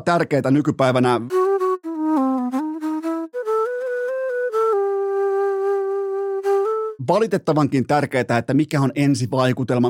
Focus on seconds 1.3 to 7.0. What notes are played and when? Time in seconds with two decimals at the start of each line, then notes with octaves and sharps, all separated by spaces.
1.31 F#4
1.45 G4
1.59 F#4
1.84 E4
1.95 D#4
2.17 C4
2.38 B3
2.51 C4
2.59 D#4
2.74 E4
2.81 D#4
3.02 E4
3.33 B4
3.45 A4
3.66 B4
3.81 C5
3.87 B4
4.09 C5
4.30 B4
4.52 A4
4.73 G4
6.43 G4
6.65 A4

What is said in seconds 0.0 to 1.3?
tärkeää nykypäivänä,